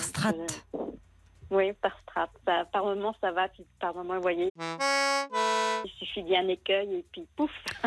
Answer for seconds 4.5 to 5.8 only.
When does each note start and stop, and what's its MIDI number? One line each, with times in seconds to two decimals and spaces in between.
4.58 4.73 52
4.80 5.20 61
5.32 5.81 57
5.32 5.81 71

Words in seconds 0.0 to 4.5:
strate. Oui, par strate. Ça- par moment, ça va, puis par moment, vous voyez,